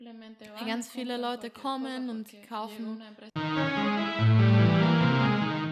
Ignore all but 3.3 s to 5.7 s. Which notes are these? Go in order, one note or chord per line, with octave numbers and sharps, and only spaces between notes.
D#3
C#4
G#3
E4
A2
G3
E3
A#3
C3
G#3
D#3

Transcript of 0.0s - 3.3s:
Ganz viele Leute kommen und kaufen